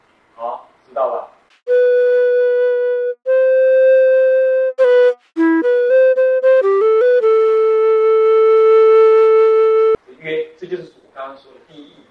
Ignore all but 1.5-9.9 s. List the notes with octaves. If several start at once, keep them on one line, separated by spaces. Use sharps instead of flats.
B4
C5
C5
B4
E4
B4
C5
C5
C5
G4
A4
B4
A4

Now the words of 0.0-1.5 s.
好，知道吧？